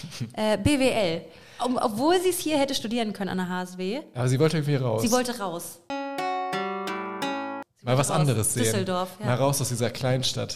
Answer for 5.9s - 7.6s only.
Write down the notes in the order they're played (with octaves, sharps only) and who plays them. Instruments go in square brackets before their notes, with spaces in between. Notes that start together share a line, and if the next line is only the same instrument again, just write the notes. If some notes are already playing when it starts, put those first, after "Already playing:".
Already playing: [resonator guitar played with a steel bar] C#4
F#4
G3
A2
C#4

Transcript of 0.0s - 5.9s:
äh, BWL. Um, obwohl sie es hier hätte studieren können an der HSW. Aber sie wollte irgendwie raus. Sie wollte raus.